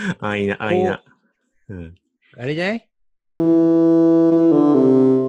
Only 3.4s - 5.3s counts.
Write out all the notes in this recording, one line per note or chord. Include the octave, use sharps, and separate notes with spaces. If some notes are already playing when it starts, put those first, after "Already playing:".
Already playing: E3
E3
D3
C3